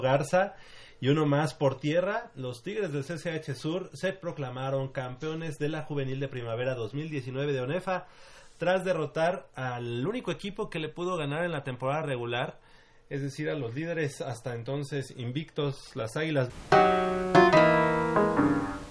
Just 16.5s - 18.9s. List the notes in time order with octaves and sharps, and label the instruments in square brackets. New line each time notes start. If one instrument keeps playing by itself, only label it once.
[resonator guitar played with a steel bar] F#3 [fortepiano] D#4 F#4 G4
[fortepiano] F#3 [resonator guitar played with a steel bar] F4
[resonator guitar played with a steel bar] E3 A#3 [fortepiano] D#4
[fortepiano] G#3
G2 C#3